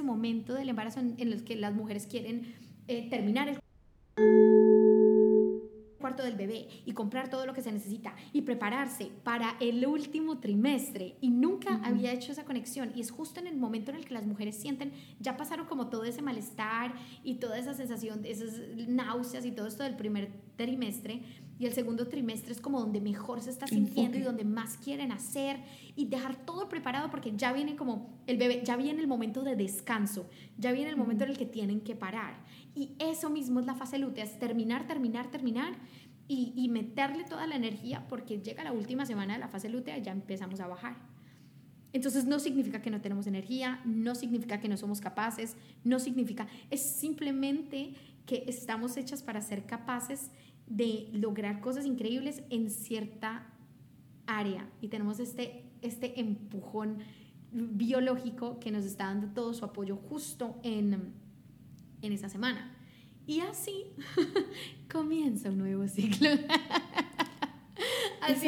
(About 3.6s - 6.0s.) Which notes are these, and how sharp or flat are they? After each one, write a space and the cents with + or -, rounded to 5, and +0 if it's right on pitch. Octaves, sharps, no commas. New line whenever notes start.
A3 +0 F#4 +25 A4 -40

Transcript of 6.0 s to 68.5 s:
cuarto del bebé y comprar todo lo que se necesita y prepararse para el último trimestre. Y nunca había hecho esa conexión. Y es justo en el momento en el que las mujeres sienten, ya pasaron como todo ese malestar y toda esa sensación, esas náuseas y todo esto del primer trimestre. Y el segundo trimestre es como donde mejor se está sintiendo y donde más quieren hacer y dejar todo preparado porque ya viene como el bebé, ya viene el momento de descanso, ya viene el momento en el que tienen que parar. Y eso mismo es la fase lútea, es terminar, terminar, terminar y, y meterle toda la energía porque llega la última semana de la fase lútea y ya empezamos a bajar. Entonces no significa que no tenemos energía, no significa que no somos capaces, no significa, es simplemente que estamos hechas para ser capaces de lograr cosas increíbles en cierta área y tenemos este, este empujón biológico que nos está dando todo su apoyo justo en, en esa semana. Y así comienza un nuevo ciclo. así